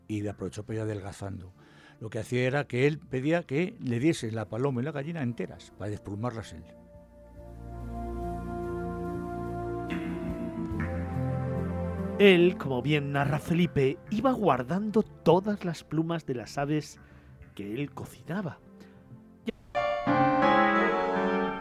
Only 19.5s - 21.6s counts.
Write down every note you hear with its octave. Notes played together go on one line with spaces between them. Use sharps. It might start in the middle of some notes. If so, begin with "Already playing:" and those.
D5 F5 C#6
C#3 D4 C5 G5
G#3 E4 C#5 G#5 C6
F#2 F#3 A4
G3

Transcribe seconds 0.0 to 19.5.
Y aprovechó para adelgazando. Lo que hacía era que él pedía que le diese la paloma y la gallina enteras, para desplumarlas él. Él, como bien narra Felipe, iba guardando todas las plumas de las aves que él cocinaba y